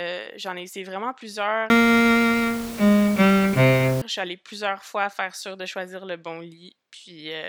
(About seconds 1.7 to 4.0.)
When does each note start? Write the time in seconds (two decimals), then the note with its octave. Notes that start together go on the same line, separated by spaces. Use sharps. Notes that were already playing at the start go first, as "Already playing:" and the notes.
Already playing: A#3
2.79 G#3
3.17 G3
3.55 C3